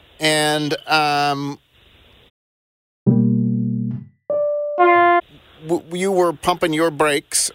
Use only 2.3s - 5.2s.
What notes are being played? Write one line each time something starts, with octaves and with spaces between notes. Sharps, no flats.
B2 G3 A#3
D5
F4